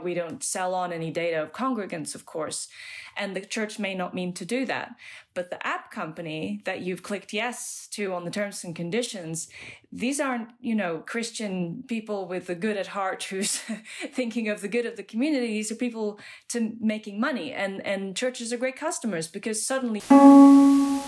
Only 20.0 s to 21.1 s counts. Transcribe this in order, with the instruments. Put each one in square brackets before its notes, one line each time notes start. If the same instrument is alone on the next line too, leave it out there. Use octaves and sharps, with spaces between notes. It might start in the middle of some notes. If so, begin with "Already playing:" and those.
[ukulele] C#4